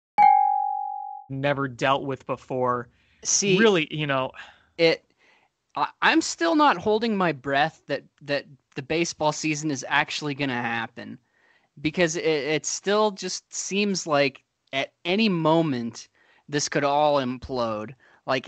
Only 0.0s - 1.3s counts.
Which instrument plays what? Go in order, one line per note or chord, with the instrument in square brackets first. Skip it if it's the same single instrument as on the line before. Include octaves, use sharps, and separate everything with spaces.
[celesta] G5 G#5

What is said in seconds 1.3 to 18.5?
never dealt with before. See, really, you know, it. I, I'm still not holding my breath that that the baseball season is actually going to happen, because it, it still just seems like at any moment this could all implode. Like